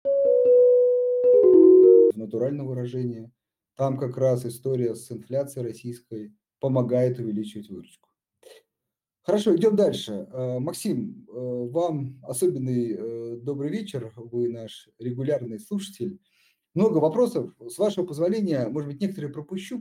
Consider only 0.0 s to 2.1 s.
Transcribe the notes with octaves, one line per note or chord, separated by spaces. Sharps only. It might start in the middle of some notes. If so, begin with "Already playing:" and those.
C#5
B4
B4
B4
G#4
F#4
E4
F#4
A#4